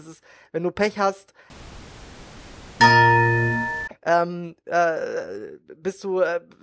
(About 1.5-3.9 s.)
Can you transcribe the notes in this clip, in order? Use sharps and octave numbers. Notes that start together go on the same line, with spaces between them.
A#2 A#4 D#5 A6